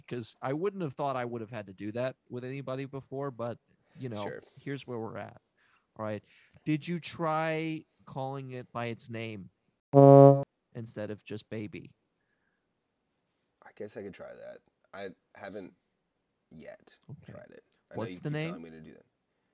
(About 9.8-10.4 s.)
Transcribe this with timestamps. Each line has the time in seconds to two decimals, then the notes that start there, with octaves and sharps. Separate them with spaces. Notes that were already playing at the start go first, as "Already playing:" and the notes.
9.94 C#3